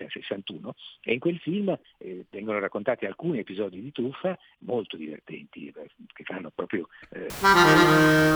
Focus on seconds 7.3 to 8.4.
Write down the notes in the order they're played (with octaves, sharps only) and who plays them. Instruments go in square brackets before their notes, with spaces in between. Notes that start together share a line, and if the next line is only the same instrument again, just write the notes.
[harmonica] G3
F3
D#3
F3
D#3